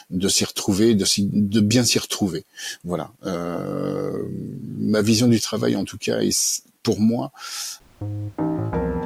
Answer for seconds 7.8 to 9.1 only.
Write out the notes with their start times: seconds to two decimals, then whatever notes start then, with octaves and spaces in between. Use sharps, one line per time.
8.01 G#2
8.38 A1 D#4
8.58 A2
8.72 E1 C2 F2 A#4